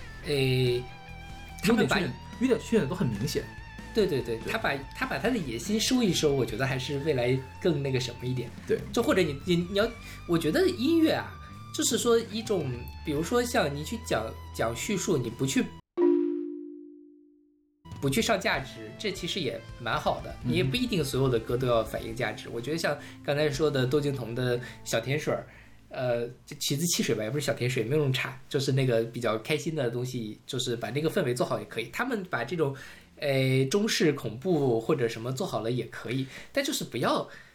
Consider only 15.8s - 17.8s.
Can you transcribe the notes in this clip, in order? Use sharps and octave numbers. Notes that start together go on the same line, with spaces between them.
D4 F4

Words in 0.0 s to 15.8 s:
诶，他们把优点缺点优点缺点都很明显，对对对，他把他把他的野心收一收，我觉得还是未来更那个什么一点。对，就或者你你你要，我觉得音乐啊，就是说一种，比如说像你去讲讲叙述，你不去